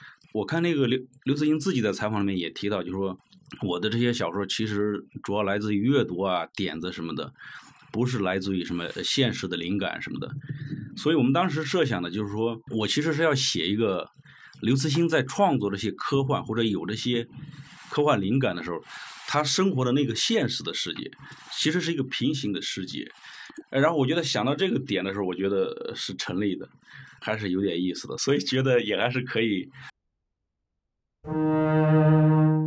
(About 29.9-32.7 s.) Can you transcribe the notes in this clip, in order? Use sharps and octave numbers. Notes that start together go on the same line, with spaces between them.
D#3